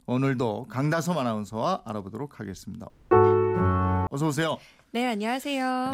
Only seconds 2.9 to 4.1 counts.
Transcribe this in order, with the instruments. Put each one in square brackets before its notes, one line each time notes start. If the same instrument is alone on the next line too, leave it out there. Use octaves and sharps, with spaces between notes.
[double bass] G#2 [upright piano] F#4 A4
[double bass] F#2